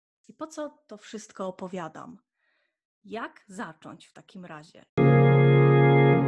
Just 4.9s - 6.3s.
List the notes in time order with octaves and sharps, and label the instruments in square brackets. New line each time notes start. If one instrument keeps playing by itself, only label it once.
[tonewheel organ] C#3 F3 A#3 G#4